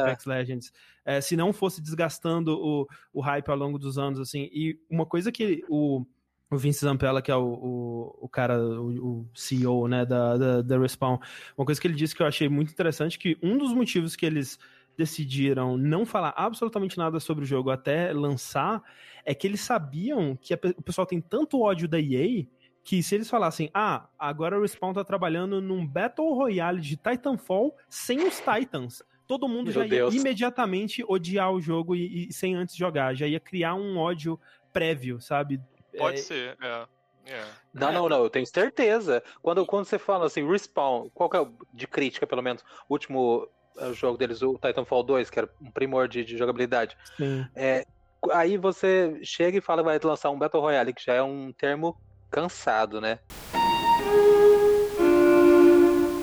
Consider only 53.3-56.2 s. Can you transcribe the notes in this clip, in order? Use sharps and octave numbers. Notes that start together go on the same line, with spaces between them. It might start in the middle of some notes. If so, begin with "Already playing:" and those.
A#5
G#4
D4 F4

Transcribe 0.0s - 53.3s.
Apex é. Legends. É, se não fosse desgastando o, o hype ao longo dos anos, assim. E uma coisa que o, o Vince Zampella, que é o, o, o cara, o, o, CEO, né, da, da, da Respawn, uma coisa que ele disse que eu achei muito interessante, que um dos motivos que eles decidiram não falar absolutamente nada sobre o jogo até lançar, é que eles sabiam que a, o pessoal tem tanto ódio da EA que se eles falassem, ah, agora o Respawn tá trabalhando num Battle Royale de Titanfall sem os Titans, todo mundo Meu já ia Deus. imediatamente odiar o jogo e, e, sem antes jogar, já ia criar um ódio prévio, sabe? Pode é... ser, é. é. Não, não, não, eu tenho certeza. Quando, quando você fala assim, Respawn, qual que é de crítica, pelo menos, o último uh, jogo deles, o Titanfall 2, que era um primor de, de jogabilidade. Sim. É, aí você chega e fala que vai lançar um Battle Royale, que já é um termo cansado, né?